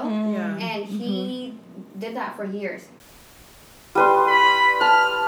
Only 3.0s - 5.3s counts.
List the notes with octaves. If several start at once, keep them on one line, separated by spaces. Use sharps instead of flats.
G3 B4 C6
B5
A5 F6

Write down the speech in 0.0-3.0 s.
Mm. Yeah. and he mm-hmm. did that for years